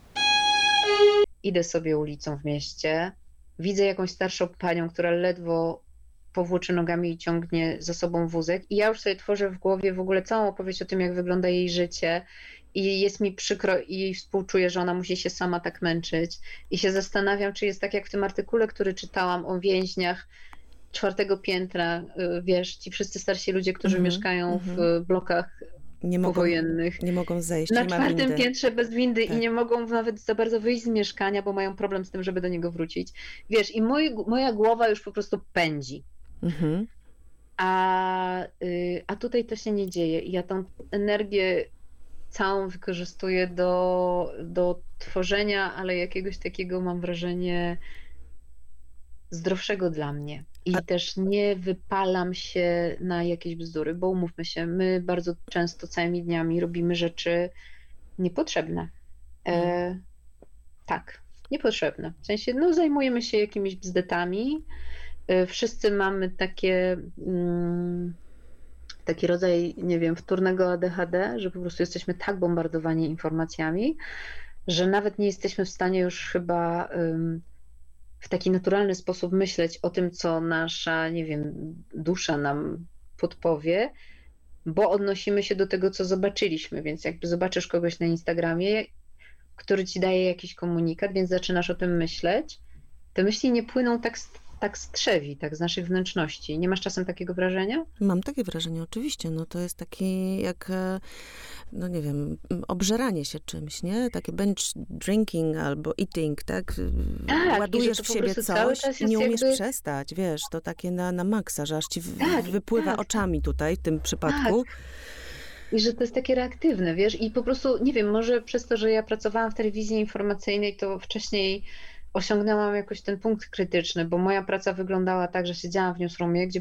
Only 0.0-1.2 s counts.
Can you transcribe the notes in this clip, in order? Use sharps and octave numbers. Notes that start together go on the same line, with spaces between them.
G#5
G#4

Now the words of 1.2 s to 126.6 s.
idę sobie ulicą w mieście, widzę jakąś starszą panią, która ledwo powłóczy nogami i ciągnie za sobą wózek i ja już sobie tworzę w głowie w ogóle całą opowieść o tym, jak wygląda jej życie i jest mi przykro i współczuję, że ona musi się sama tak męczyć i się zastanawiam, czy jest tak jak w tym artykule, który czytałam o więźniach czwartego piętra, y, wiesz, ci wszyscy starsi ludzie, którzy mm -hmm, mieszkają w mm -hmm. blokach nie mogą, powojennych. Nie mogą zejść. Na czwartym piętrze bez windy tak. i nie mogą nawet za bardzo wyjść z mieszkania, bo mają problem z tym, żeby do niego wrócić. Wiesz, i moja głowa już po prostu pędzi. Mhm. A, y, a tutaj to się nie dzieje. Ja tą energię całą wykorzystuję do, do tworzenia, ale jakiegoś takiego mam wrażenie zdrowszego dla mnie. I A... też nie wypalam się na jakieś bzdury, bo umówmy się, my bardzo często całymi dniami robimy rzeczy niepotrzebne. E, mhm. tak, niepotrzebne. W sensie, no, zajmujemy się jakimiś bzdetami. E, wszyscy mamy takie. Mm, taki rodzaj, nie wiem, wtórnego ADHD, że po prostu jesteśmy tak bombardowani informacjami, że nawet nie jesteśmy w stanie już chyba w taki naturalny sposób myśleć o tym, co nasza, nie wiem, dusza nam podpowie, bo odnosimy się do tego, co zobaczyliśmy. Więc jakby zobaczysz kogoś na Instagramie, który ci daje jakiś komunikat, więc zaczynasz o tym myśleć, te myśli nie płyną tak tak strzewi, tak z naszych wnętrzności. Nie masz czasem takiego wrażenia? Mam takie wrażenie, oczywiście. No to jest taki jak, e, no nie wiem, obżeranie się czymś, nie? Takie bench drinking albo eating, tak? tak Ładujesz w siebie coś i nie umiesz jakby... przestać, wiesz, to takie na, na maksa, że aż ci tak, wypływa tak. oczami tutaj w tym przypadku. Tak. I że to jest takie reaktywne, wiesz, i po prostu, nie wiem, może przez to, że ja pracowałam w telewizji informacyjnej, to wcześniej osiągnęłam jakoś ten punkt krytyczny, bo moja praca wyglądała tak, że siedziałam w newsroomie, gdzie